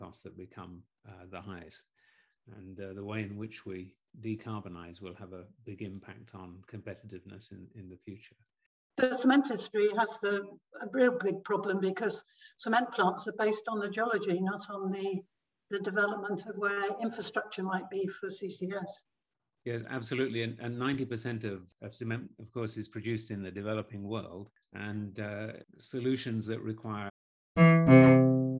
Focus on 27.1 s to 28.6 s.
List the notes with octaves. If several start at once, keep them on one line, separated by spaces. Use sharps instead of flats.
E3
C3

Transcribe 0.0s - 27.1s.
costs that become uh, the highest. And uh, the way in which we decarbonize will have a big impact on competitiveness in, in the future. The cement industry has the, a real big problem because cement plants are based on the geology, not on the, the development of where infrastructure might be for CCS. Yes, absolutely. And, and 90% of, of cement, of course, is produced in the developing world. And uh, solutions that require